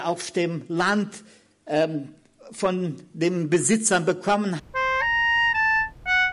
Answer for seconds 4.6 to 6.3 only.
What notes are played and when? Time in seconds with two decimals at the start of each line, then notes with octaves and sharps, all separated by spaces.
4.75 C5
5.02 A#5
5.55 A5
6.07 F#5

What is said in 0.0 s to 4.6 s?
auf dem Land ähm, von den Besitzern bekommen